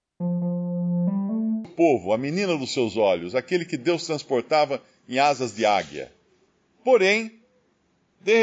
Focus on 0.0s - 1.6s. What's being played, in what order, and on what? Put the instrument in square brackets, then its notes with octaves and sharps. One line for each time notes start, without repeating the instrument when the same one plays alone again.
[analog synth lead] F3
F3
G3
A3